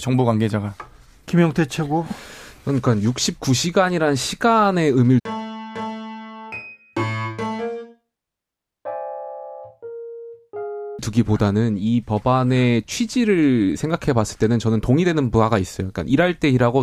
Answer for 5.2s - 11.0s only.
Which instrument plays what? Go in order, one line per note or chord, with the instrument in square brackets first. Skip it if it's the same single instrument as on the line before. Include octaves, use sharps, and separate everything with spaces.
[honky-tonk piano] A3
A3
D#7
A2
A3
A#3
[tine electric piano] C5 D5 E5 G5 G#5
A#4
G#4 F5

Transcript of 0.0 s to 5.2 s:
정부 관계자가. 김영태 최고. 그러니까 69시간이란 시간의 의미를